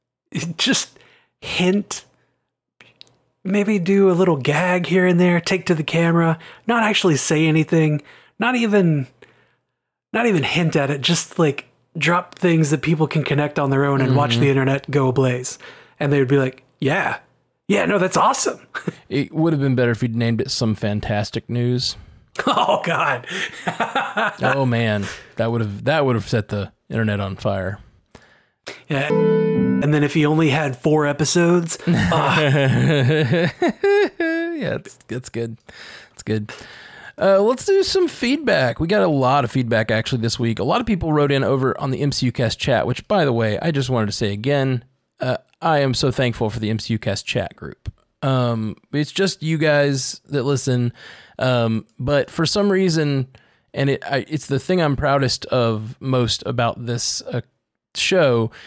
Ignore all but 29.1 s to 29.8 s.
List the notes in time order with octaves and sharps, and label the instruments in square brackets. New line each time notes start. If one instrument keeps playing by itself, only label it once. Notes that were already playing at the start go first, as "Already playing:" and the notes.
Already playing: [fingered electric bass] E3 G3 A#3 D4 [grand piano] A4 B4
[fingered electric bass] A#2 G3 C4